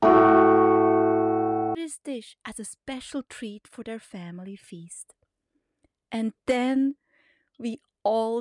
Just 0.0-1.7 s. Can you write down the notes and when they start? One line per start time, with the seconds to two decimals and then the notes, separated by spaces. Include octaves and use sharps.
0.02 A2 F#4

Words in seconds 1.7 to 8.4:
this dish as a special treat for their family feast. And then we all